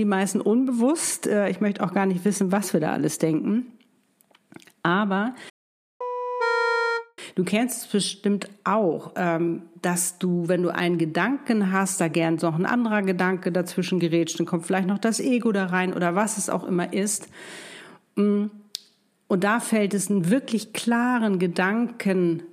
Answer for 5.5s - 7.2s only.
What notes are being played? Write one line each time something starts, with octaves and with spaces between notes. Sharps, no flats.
B4
A#4